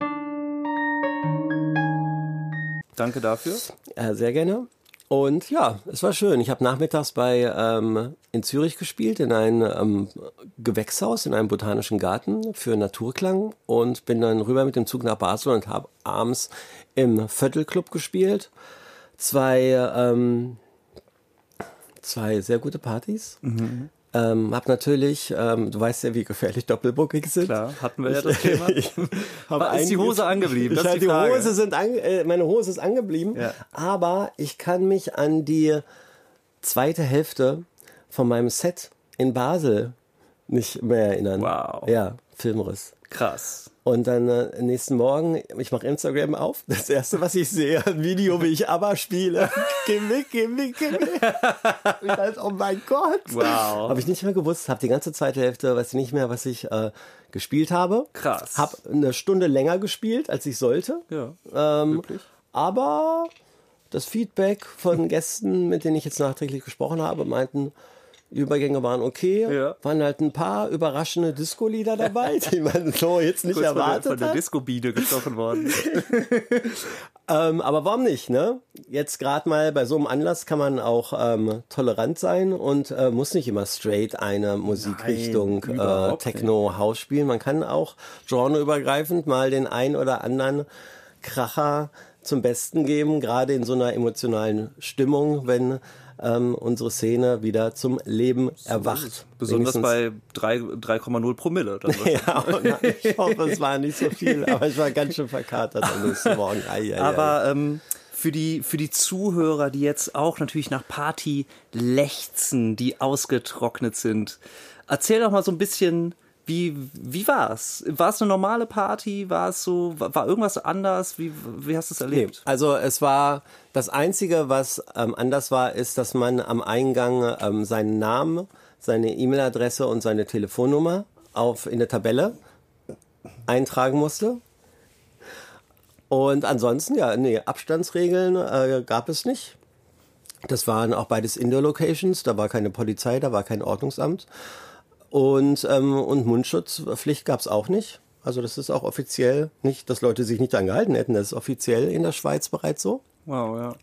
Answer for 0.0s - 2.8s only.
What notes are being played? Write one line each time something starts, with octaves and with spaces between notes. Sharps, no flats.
D4
A#5
A#6
C#5
D#3
G#6
G#5
A#6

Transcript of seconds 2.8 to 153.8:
Danke dafür. Äh, sehr gerne. Und ja, es war schön. Ich habe nachmittags bei ähm, in Zürich gespielt, in einem ähm, Gewächshaus, in einem botanischen Garten für Naturklang und bin dann rüber mit dem Zug nach Basel und habe abends im Viertelclub gespielt. Zwei, ähm, zwei sehr gute Partys. Ähm, hab natürlich, ähm, du weißt ja, wie gefährlich Doppelbookings sind. Klar, hatten wir ja das Thema. Hab War- ist die Hose angeblieben? Das Ich ist die die. Hose sind an, äh, meine Hose ist angeblieben, Ja. aber ich kann mich an die zweite Hälfte von meinem Set in Basel nicht mehr erinnern. Wow. Ja, Filmriss. Krass. Und dann äh, nächsten Morgen, ich mache Instagram auf. Das erste, was ich sehe, ein Video, wie ich ABBA spiele. geh weg, geh weg, geh weg. Ich dachte, oh mein Gott. Wow. Habe ich nicht mehr gewusst. Habe die ganze zweite Hälfte, weiß ich nicht mehr, was ich äh, gespielt habe. Krass. Hab eine Stunde länger gespielt, als ich sollte. Ja. Ähm, Wirklich? aber das Feedback von Gästen, mit denen ich jetzt nachträglich gesprochen habe, meinten, die Übergänge waren okay. Ja. Waren halt ein paar überraschende Disco-Lieder dabei, die man so jetzt nicht Kurz von der, erwartet von der. Disco-Biene gestochen worden. Ähm, aber warum nicht, ne? Jetzt gerade mal bei so einem Anlass kann man auch ähm, tolerant sein und äh, muss nicht immer straight eine Musikrichtung Nein, äh, überhaupt Techno, House spielen. Man kann auch genreübergreifend mal den ein oder anderen Kracher zum Besten geben, gerade in so einer emotionalen Stimmung, wenn ähm, unsere Szene wieder zum Leben erwacht. Besonders bei drei- 3,0 Promille. Ja, ich hoffe, es war nicht so viel, aber ich war ganz schön verkatert am nächsten Morgen. Ei, ei, ei. Aber ähm, für die für die Zuhörer, die jetzt auch natürlich nach Party lechzen, die ausgetrocknet sind, erzähl doch mal so ein bisschen, wie wie war's? War es eine normale Party? War es so? War irgendwas anders? Wie wie hast du es Nee, erlebt? also es war das Einzige, was ähm, anders war, ist, dass man am Eingang ähm, seinen Namen, seine E-Mail-Adresse und seine Telefonnummer auf in der Tabelle eintragen musste. Und ansonsten, ja, nee, Abstandsregeln äh, gab es nicht. Das waren auch beides Indoor-Locations, da war keine Polizei, da war kein Ordnungsamt. Und, ähm, und Mundschutzpflicht gab's auch nicht. Also das ist auch offiziell nicht, dass Leute sich nicht daran gehalten hätten. Das ist offiziell in der Schweiz bereits so. Wow, ja.